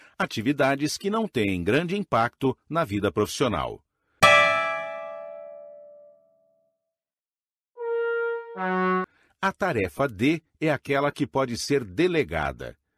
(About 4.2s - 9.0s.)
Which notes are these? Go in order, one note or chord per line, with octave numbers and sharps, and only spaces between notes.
D5 E5 G#5
A#4
F#3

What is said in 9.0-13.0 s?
A tarefa D é aquela que pode ser delegada.